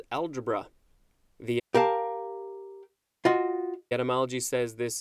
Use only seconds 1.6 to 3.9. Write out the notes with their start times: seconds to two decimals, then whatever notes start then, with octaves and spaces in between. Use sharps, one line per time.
1.74 G4 A#4 F5 A5
3.25 F4 F#4 D#5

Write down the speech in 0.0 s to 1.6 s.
algebra. The